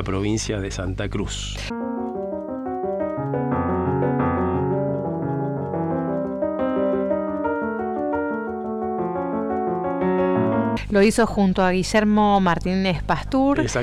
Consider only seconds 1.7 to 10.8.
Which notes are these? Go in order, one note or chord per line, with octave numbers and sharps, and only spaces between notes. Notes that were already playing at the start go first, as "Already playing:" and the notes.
Already playing: A#3
C4
F#4
G3
D#4
C4
F#4
G3
D#4
C#3
B3
F2
F#3
C#3
B3
F2
F#3
C#3
G3
F#2
E3
C#3
G3
F#2
E3
C4
G3
G3
D#4
C4
G3
G3
D#4
D4
A#4
A3
F#4
D4
A#4
A3
F#4
A3
F#4
F3
C#4
A3
F#4
F3
C#4
F#3
C#4
A2
A#3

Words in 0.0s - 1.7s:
provincia de Santa Cruz.